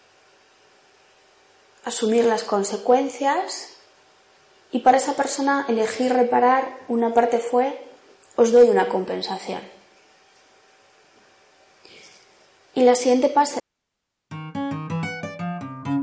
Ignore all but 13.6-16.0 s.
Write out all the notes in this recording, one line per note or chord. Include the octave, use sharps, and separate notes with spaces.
D#3
C#4
D#3
E3
F#5
D5
F3
C3
C#3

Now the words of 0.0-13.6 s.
asumir las consecuencias y para esa persona elegir reparar una parte fue, os doy una compensación. Y la siguiente,